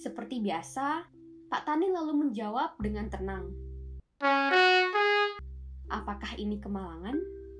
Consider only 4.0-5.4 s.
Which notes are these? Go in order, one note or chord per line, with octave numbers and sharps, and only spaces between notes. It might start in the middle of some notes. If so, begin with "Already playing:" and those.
C#4
F#4
G#4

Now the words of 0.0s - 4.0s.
Seperti biasa, Pak Tani lalu menjawab dengan tenang.